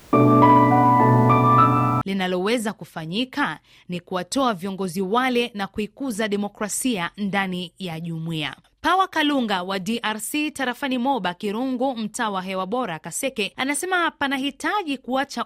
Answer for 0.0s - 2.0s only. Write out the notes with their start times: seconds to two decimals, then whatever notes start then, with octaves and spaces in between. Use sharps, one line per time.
0.13 B2 A3 D4 D6
0.42 B5
0.71 F#5
1.00 B2 A3 D4 A5
1.29 D6
1.58 E6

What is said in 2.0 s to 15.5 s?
Linaloweza kufanyika ni kuwatoa viongozi wale na kuikuza demokrasia ndani ya jumuiya. Pawa Kalunga wa DRC tarafani Moba Kirungu, mtaa wa hewa bora Kaseke, anasema panahitaji kuacha